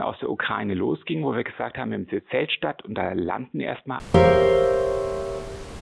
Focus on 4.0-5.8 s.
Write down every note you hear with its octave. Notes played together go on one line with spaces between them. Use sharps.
G4 A#4 C5 C#5 E5 F5